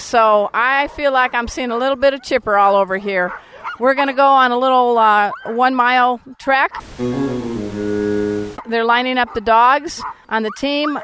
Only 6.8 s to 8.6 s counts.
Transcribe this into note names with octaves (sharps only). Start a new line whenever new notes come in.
B2
C#3
B2
A#2
G#2
G#2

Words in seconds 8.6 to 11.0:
They're lining up the dogs on the team.